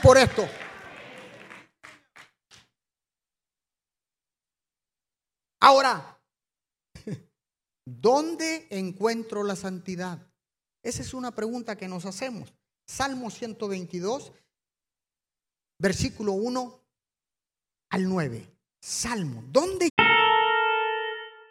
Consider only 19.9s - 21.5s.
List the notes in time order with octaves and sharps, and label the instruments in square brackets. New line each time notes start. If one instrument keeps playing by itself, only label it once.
[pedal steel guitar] A4 A#4